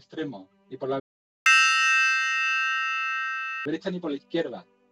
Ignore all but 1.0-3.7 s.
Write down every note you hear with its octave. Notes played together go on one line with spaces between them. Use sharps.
E6 G6 A#6 C7 E7 F7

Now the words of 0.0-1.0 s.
extremo, ni por la